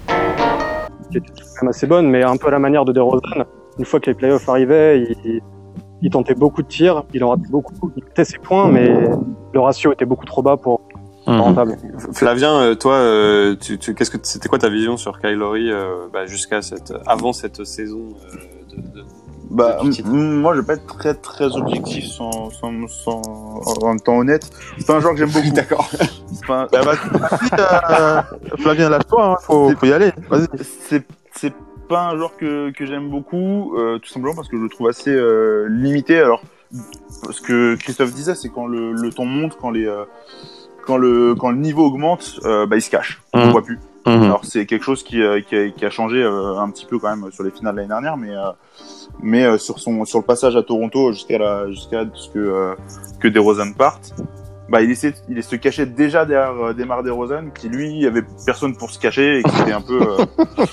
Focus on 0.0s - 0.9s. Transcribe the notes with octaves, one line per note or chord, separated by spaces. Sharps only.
G#1 D#3 F3 F#3 E5 A5
D3 E3 A#3 C#4 D4 A#4
D#5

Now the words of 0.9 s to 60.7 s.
qui étaient quand même assez bonnes mais un peu à la manière de DeRozan. Une fois que les playoffs arrivaient il, il tentait beaucoup de tirs il en ratait beaucoup il mettait ses points mais le ratio était beaucoup trop bas pour Mhm. rentable Flavien, euh, toi, euh, tu, tu, qu'est-ce que c'était quoi ta vision sur Kyle Lowry euh, bah, jusqu'à cette, avant cette saison euh, de, de- Bah, moi, je vais pas être très très objectif sans, sans, sans en étant honnête. C'est pas un joueur que j'aime beaucoup. D'accord. C'est pas un- Bah, euh, Flavien, lâche-toi, hein, faut, faut y aller. Vas-y. c'est c'est pas un joueur que, que j'aime beaucoup, euh, tout simplement parce que je le trouve assez euh, limité. Alors, ce que Christophe disait, c'est quand le, le ton monte, quand les euh, quand le quand le niveau augmente, euh, bah il se cache, on Mhm. le voit plus. Mhm. Alors c'est quelque chose qui, euh, qui, a, qui a changé euh, un petit peu quand même sur les finales de l'année dernière, mais euh, mais euh, sur son sur le passage à Toronto jusqu'à la jusqu'à ce que euh, que DeRozan parte, bah il essaie il se cachait déjà derrière euh, Demar DeRozan qui lui avait personne pour se cacher et qui était un peu euh,